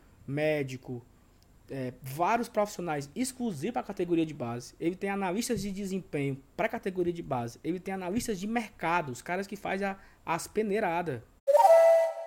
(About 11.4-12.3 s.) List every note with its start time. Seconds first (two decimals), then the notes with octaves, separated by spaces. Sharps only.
11.48 C#5
11.53 D5
11.58 A#5
11.63 G5
11.68 E5